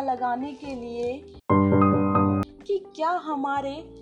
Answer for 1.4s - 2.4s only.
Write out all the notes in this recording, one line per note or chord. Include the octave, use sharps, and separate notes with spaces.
G2 C6
G2
D#6
G2
G2 D#6